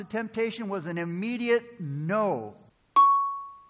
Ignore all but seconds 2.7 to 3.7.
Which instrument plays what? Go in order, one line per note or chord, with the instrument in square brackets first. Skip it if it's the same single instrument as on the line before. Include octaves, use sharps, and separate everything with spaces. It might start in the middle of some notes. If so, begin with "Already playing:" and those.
[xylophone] C#6